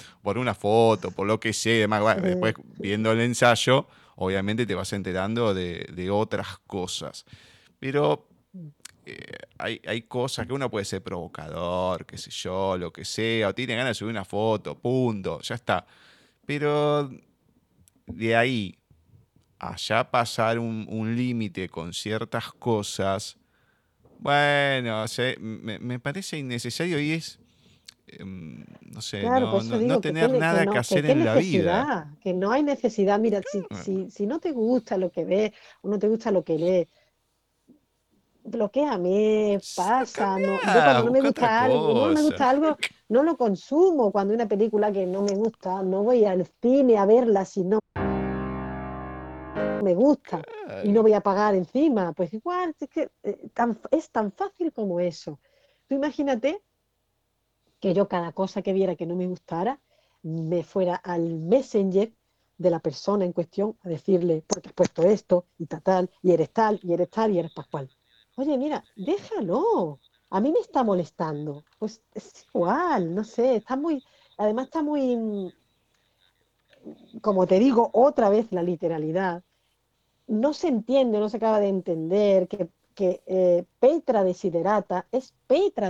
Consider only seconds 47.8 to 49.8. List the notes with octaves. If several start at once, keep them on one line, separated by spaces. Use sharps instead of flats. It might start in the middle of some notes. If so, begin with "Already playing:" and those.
C2 C3 D#3 G3
D#3 G#3 C4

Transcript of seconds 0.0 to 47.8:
Por una foto, por lo que sea, demás. Bueno, después viendo el ensayo, obviamente te vas enterando de, de otras cosas. Pero eh, hay, hay, cosas que uno puede ser provocador, qué sé yo, lo que sea, o tiene ganas de subir una foto, punto, ya está. Pero de ahí allá pasar un, un límite con ciertas cosas, bueno, me, parece innecesario y es, em, no sé, no, tener nada que, hacer en la vida. Que no hay necesidad, mira, si, si, si, no te gusta lo que ves o no te gusta lo que lees, bloqueame, pasa, no, cuando no me gusta algo, no me gusta algo, no lo consumo. Cuando una película que no me gusta, no voy al cine a verla si no